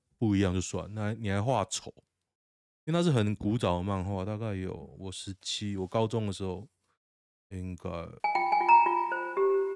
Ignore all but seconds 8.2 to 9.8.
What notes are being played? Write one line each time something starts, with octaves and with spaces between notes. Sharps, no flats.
G#5
F4 G5
G#5
F4
A#5
F4
C5
G4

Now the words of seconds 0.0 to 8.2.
不一样就算，那你还画丑。因为那是很古早的漫画，大概有我十七，我高中的时候应该